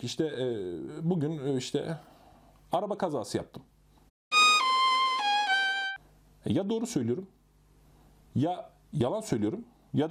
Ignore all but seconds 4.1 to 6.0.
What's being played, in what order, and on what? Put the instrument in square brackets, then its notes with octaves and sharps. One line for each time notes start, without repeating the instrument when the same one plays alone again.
[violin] D#6
C6
G#5
G5